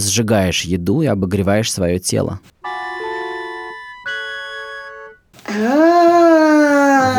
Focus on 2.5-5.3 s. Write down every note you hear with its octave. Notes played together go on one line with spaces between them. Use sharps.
F4 F#4 F#5 G#5 B5 D6 A6
A4 A5
A4 C#5 F#6 G#6 B6 F#7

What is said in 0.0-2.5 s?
сжигаешь еду и обогреваешь свое тело.